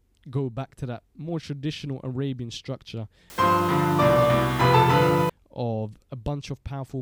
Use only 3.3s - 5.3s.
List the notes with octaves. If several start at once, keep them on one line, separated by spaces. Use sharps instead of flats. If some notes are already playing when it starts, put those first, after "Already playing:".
G2 F3 C5 C6
G2 D3 F3
C2 B2 D5 D6
C2 B2
F2 C3 F3 B4 B5
A4 A5
G2 D3 F3 B4 B5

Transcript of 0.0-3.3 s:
go back to that more traditional Arabian structure